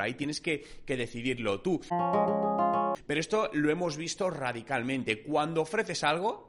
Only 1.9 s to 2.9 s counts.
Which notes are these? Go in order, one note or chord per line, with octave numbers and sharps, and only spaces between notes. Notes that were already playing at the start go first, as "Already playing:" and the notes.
Already playing: F3
C#4
G#3
G#3
G#4
F4
C#4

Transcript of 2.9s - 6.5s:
Pero esto lo hemos visto radicalmente. Cuando ofreces algo,